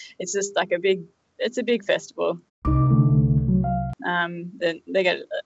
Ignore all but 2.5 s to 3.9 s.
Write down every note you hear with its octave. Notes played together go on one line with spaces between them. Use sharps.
C2 D#4 D6
D3 E3 A3
F#3
F5